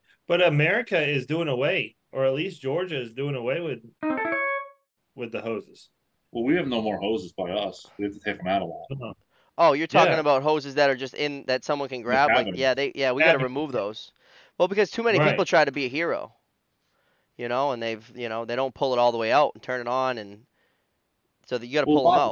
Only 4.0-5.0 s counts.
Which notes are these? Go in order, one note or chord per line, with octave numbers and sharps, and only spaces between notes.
D#4
C4
A4
E4
C#5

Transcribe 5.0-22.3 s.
with the hoses. Well, we have no more hoses by us. We have to take them out a lot. Oh, you're talking Yeah. about hoses that are just in that someone can grab. Like, yeah, they yeah, we got to remove those. Well, because too many Right. people try to be a hero. You know, and they've you know they don't pull it all the way out and turn it on, and so that you got to Well, pull them out.